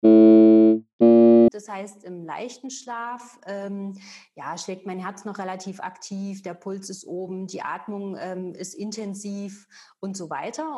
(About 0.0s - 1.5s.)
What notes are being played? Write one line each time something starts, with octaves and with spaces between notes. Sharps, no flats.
A2
A#2